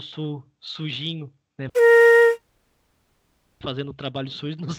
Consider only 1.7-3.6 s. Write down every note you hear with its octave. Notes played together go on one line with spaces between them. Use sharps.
B4
A#4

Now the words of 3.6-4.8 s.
fazendo o trabalho sujo nos